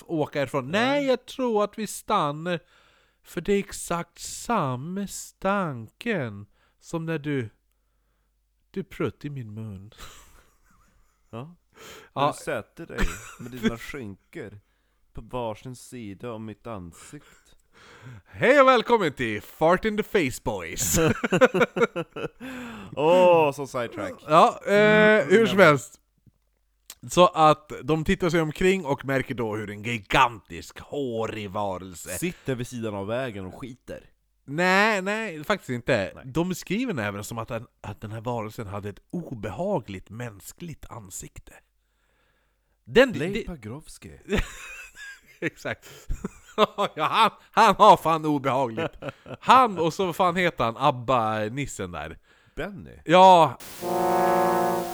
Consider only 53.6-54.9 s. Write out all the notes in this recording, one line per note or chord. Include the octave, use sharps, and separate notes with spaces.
A#2 F3 F#3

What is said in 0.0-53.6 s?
åka härifrån? Nej, jag tror att vi stannar. För det är exakt samma stanken som när du... Du prutt i min mun. Ja. Ja. När du sätter dig med dina skinkor på varsin sida om mitt ansikte. Hej och välkommen till Fart in the Face Boys! Åh, så sidetrack. ja, eh, hur som helst. Så att de tittar sig omkring och märker då hur en gigantisk hårig varelse Sitter vid sidan av vägen och skiter. Nej, nej, faktiskt inte. De beskriver den även som att den, att den här varelsen hade ett obehagligt mänskligt ansikte. Den, Leif det, Pagrotsky. exakt. ja, han, han har fan obehagligt. Han och så vad fan heter han, Abba-nissen där. Benny. Ja,